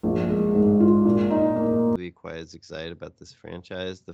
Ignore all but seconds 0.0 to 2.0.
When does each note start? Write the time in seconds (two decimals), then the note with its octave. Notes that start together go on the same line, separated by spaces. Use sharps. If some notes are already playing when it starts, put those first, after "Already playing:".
0.03 A#1
0.29 G#3
0.55 G#2
0.80 F4
1.05 A#2
1.30 D#4
1.56 A#3